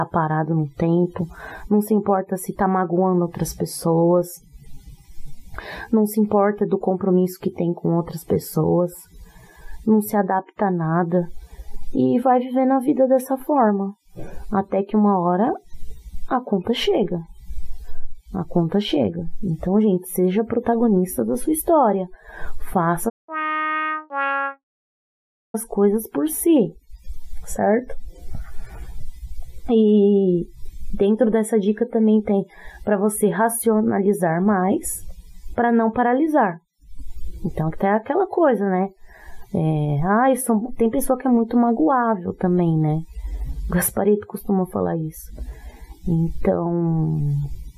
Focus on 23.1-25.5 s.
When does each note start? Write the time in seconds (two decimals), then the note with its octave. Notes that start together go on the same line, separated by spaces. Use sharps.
23.29 D#4
24.11 C#4